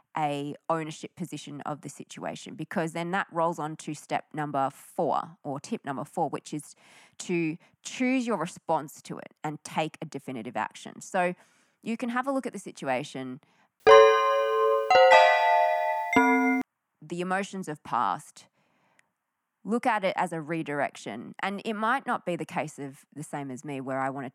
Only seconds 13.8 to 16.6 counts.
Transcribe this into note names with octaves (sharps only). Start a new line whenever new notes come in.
A4 C#5 C6
C5 F#5
D#5 F5 A5 B6
C4 C7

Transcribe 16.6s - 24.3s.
the emotions of past, look at it as a redirection. And it might not be the case of the same as me where I wanted